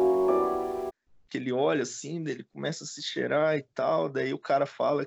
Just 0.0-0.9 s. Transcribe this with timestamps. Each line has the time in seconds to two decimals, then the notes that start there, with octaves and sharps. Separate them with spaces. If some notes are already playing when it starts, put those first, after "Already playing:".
Already playing: F#3 A#3 C#4 E4 C#5
0.28 G3 B3 E4 D5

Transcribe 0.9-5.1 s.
Que ele olha assim ele começa a se cheirar e tal daí o cara fala